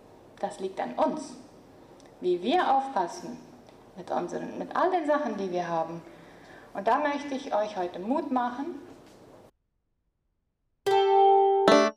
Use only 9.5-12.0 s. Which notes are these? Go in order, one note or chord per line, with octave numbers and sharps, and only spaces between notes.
G4 A4
A3 D4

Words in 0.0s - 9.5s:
Das liegt an uns. Wie wir aufpassen mit, unseren, mit all den Sachen, die wir haben. Und da möchte ich euch heute Mut machen,